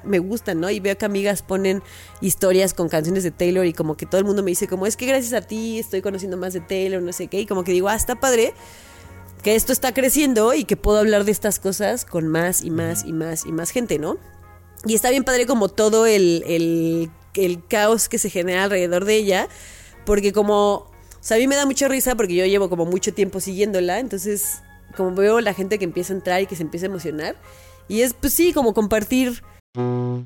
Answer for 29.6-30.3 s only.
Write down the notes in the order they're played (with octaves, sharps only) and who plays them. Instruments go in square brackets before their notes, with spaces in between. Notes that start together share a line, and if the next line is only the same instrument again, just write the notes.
[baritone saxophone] B2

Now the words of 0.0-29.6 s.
me gustan, ¿no? Y veo que amigas ponen historias con canciones de Taylor y como que todo el mundo me dice como es que gracias a ti estoy conociendo más de Taylor, no sé qué, y como que digo, ah, está padre que esto está creciendo y que puedo hablar de estas cosas con más y más y más y más gente, ¿no? Y está bien padre como todo el, el, caos que se genera alrededor de ella, porque como, o sea, a mí me da mucha risa porque yo llevo como mucho tiempo siguiéndola, entonces como veo la gente que empieza a entrar y que se empieza a emocionar, y es pues sí, como compartir